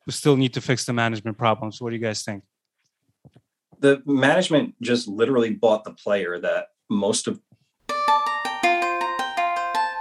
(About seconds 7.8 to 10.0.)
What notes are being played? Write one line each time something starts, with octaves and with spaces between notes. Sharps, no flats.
D5
A5
A#5
G5
F4
C5
A#5
G5
F4
C5
A5